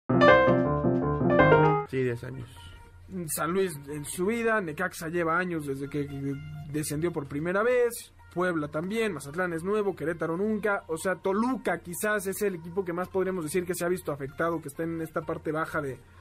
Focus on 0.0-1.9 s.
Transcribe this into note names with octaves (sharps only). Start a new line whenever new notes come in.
C3 F3
D5
C2 C5
C3 F3 D5
D2
C3 F3
D2
C3 F3
D5
G#1 C5
A#4
D#3
G#4